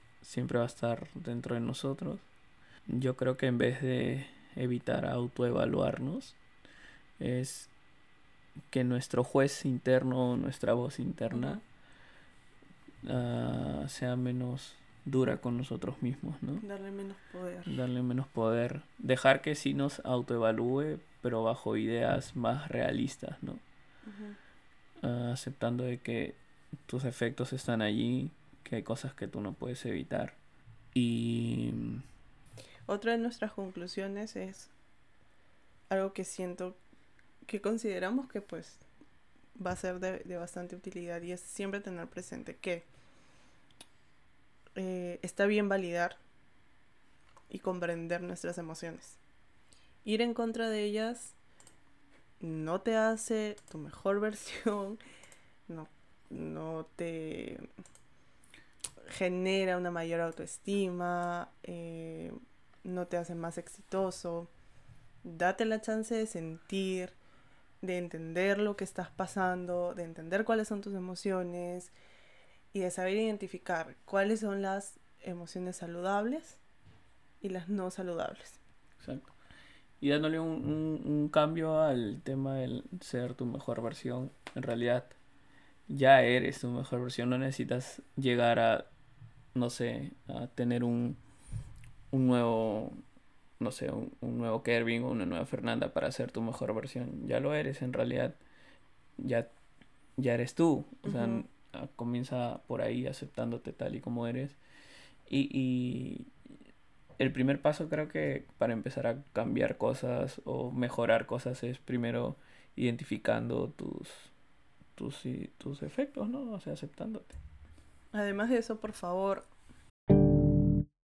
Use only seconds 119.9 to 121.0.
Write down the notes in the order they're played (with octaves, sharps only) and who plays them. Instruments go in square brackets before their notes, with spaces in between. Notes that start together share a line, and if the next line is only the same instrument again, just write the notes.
[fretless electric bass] D#1 D3 G3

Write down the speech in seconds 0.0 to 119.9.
siempre va a estar dentro de nosotros yo creo que en vez de evitar autoevaluarnos, es que nuestro juez interno, nuestra voz interna, uh, sea menos dura con nosotros mismos, ¿no? Darle menos poder. Darle menos poder. Dejar que sí nos autoevalúe, pero bajo ideas más realistas, ¿no? Uh, aceptando de que tus efectos están allí, que hay cosas que tú no puedes evitar. Y otra de nuestras conclusiones es algo que siento que consideramos que pues va a ser de, bastante utilidad y es siempre tener presente que eh, está bien validar y comprender nuestras emociones. Ir en contra de ellas no te hace tu mejor versión, no, no te genera una mayor autoestima, eh, no te hace más exitoso. Date la chance de sentir, de entender lo que estás pasando, de entender cuáles son tus emociones y de saber identificar cuáles son las emociones saludables y las no saludables. Exacto. Y dándole un, un, cambio al tema del ser tu mejor versión, en realidad ya eres tu mejor versión, no necesitas llegar a, no sé, a tener un, un nuevo, no sé, un, nuevo Kervin o una nueva Fernanda para ser tu mejor versión. Ya lo eres, en realidad. Ya, ya eres tú. O sea, comienza por ahí aceptándote tal y como eres. Y, el primer paso creo que para empezar a cambiar cosas o mejorar cosas es primero identificando tus, tus, tus efectos, ¿no? O sea, aceptándote. Además de eso, por favor,